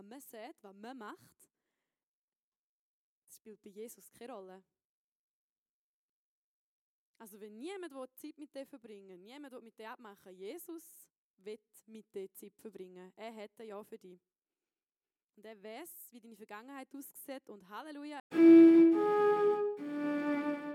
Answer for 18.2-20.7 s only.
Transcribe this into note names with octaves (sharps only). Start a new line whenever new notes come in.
E4
G#4
D4